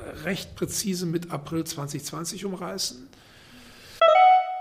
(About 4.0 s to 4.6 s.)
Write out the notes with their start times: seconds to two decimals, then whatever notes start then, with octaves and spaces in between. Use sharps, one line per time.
4.02 E5
4.08 D#5
4.15 F#5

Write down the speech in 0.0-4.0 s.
recht präzise mit April 2020 umreißen.